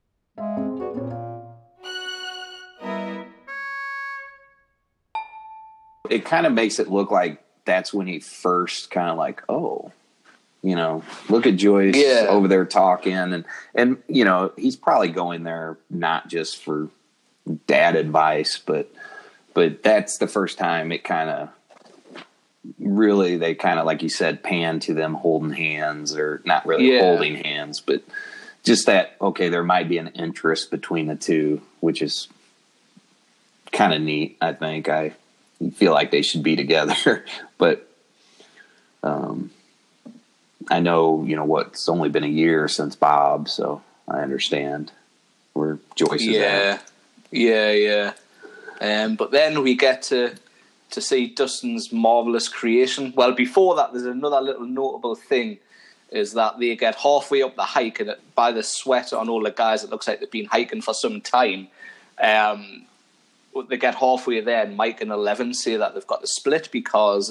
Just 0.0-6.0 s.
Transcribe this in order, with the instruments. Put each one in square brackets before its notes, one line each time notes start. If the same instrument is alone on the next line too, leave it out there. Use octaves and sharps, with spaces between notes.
[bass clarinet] G#3 [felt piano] E5 F5
[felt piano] C3 G#4
[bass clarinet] F#4 [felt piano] G#4 B4 D5
[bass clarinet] A#2 [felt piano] B3 C4 C#5
[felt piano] F5
[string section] F#4 F#6
G3 B3 E4 A#4 D#5 E5
[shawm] C#5
[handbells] A5